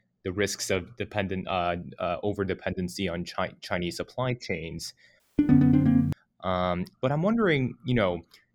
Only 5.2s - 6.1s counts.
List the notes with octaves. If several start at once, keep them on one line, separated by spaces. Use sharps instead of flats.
D4
F#2 D3 B3 C#4
B3 C#4
C4 D4
A#3 C4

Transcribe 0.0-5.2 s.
the risks of dependent uh, uh, over dependency on Chi- Chinese supply chains.